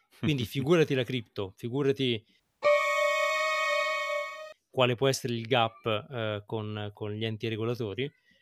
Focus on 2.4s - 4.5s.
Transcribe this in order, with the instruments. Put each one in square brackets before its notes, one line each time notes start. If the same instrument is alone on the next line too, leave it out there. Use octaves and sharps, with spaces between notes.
[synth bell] D5 [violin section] D#5 [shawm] C#6